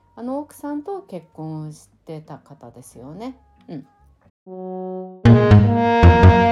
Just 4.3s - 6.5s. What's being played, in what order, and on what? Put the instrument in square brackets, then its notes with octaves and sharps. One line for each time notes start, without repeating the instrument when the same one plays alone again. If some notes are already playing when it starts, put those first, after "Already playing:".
[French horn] F#3
[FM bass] A#2 [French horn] G#3
[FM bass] G#2
[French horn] A#3
[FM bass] F2
F#2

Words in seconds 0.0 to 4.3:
あの奥さんと結婚してた方ですよね。うん、